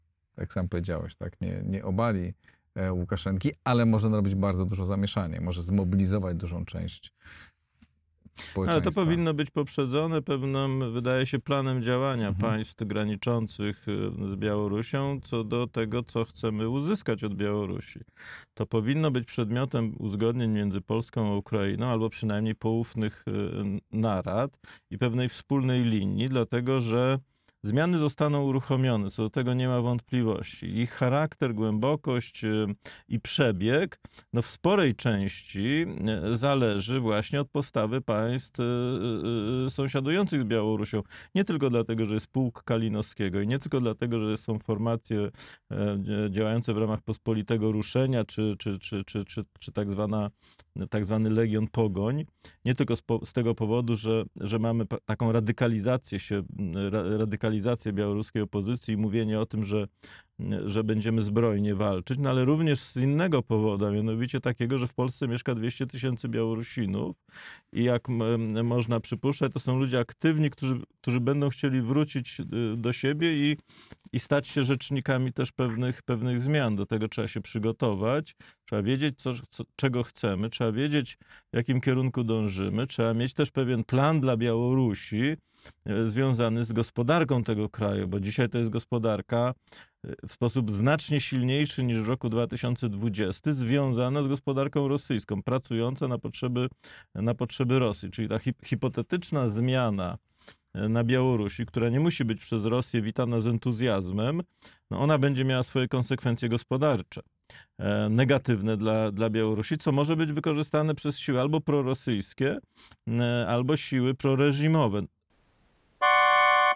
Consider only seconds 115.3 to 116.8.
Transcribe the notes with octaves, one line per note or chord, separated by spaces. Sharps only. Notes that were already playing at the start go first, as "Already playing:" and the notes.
D5 F#5 C6 C#6